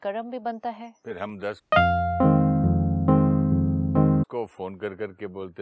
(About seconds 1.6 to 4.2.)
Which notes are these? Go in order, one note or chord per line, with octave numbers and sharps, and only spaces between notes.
D#5
F2 F5
D#3 G#3 C4
F2
D#3 G#3 C4
F2
D#3 G#3 C4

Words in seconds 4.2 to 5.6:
को फ़ोन कर करके बोलते